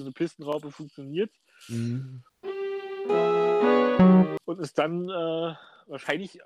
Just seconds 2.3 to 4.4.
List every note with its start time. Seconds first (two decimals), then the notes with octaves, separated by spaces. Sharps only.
2.47 G4
3.10 F3 B3 G#4 E5
3.61 B3 D4 C#5
3.99 D#3 F#3 G4